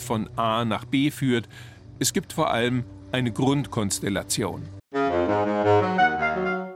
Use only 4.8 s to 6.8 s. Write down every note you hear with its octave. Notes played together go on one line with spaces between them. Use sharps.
C#3
F2
G#2
G#2
G#2
F#3
D#2 F#5
D#2
F5
F#3
F5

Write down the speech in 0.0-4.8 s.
von A nach B führt. Es gibt vor allem eine Grundkonstellation.